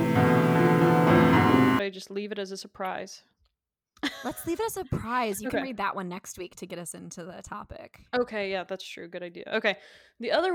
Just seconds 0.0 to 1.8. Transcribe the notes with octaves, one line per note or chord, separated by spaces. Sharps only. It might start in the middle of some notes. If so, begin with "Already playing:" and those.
Already playing: A2 C3 E3
B2 D3
D3 F3
D3 F3
F2 A2
G#2 B2
D3
C3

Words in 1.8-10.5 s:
I just leave it as a surprise? let's leave it as a surprise. You can read that one next week to get us into the topic. Okay, yeah, that's true. Good idea. Okay. The other